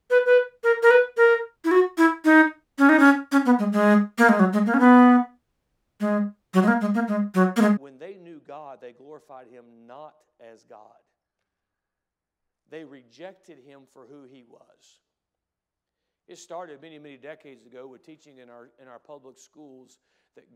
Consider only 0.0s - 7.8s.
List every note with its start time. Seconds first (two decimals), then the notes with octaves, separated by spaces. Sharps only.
0.11 B4
0.26 B4
0.64 A#4
0.83 A#4
0.91 B4
1.17 A#4
1.65 E4
1.71 F#4
1.98 E4
2.25 D#4
2.79 C#4
2.89 D#4
3.00 C#4
3.32 C#4
3.45 B3
3.59 G#3
3.73 G#3
4.18 A#3
4.29 G#3
4.39 F#3
4.53 G#3
4.66 A#3
4.74 C#4
4.80 B3
6.00 G#3
6.54 F#3
6.63 G#3
6.68 A#3
6.81 G#3
6.95 A#3
7.08 G#3
7.35 F#3
7.56 A#3
7.61 G#3